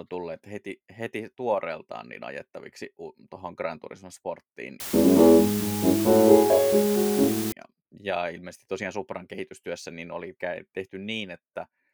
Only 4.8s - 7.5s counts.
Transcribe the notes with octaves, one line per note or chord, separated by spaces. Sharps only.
E2 G#3
F#2
E2 G#4
G#2
G#2
F#2 E3
A2 F#4
G#4
C#5
G#3
F#4
A2 C#3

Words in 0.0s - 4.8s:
on tulleet heti, heti tuoreeltaan niin ajettaviksi tuohon Gran Turismo Sporttiin.